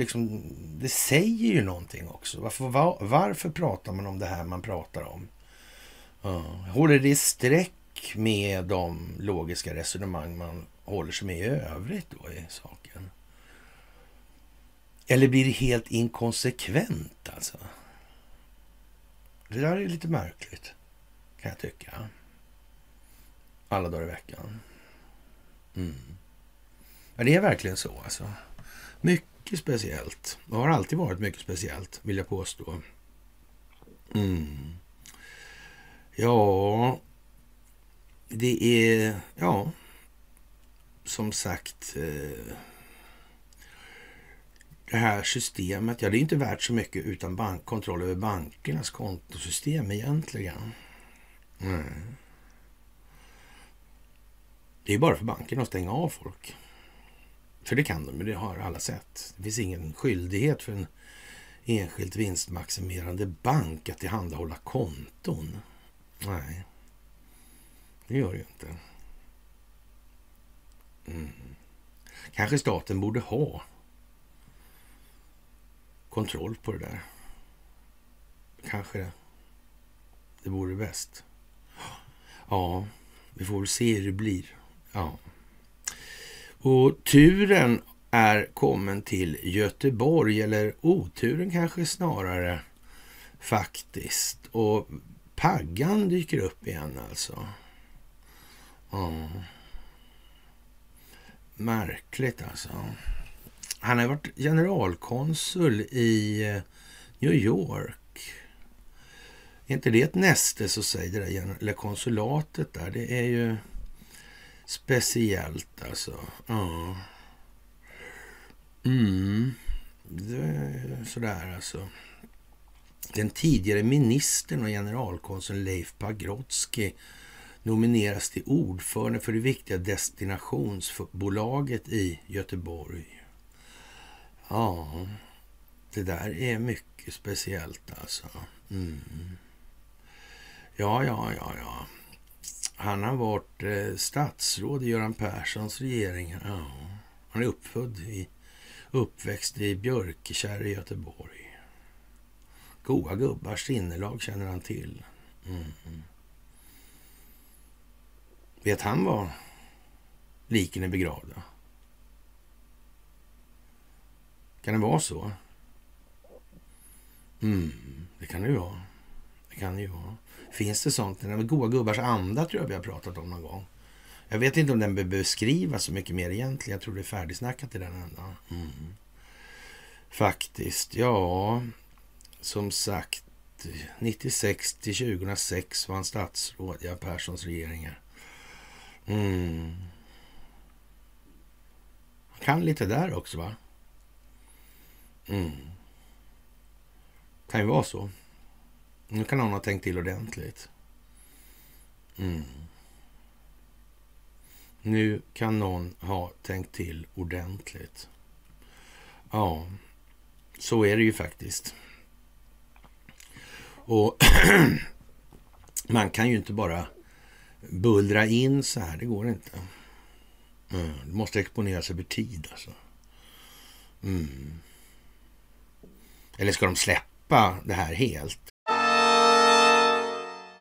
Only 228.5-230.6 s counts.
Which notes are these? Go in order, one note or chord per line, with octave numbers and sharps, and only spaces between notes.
F#2 A#3 A4 D#5 A5